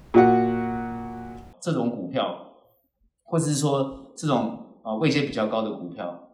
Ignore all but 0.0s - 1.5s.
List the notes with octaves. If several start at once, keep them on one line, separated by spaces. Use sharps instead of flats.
A#2 F#4 F#5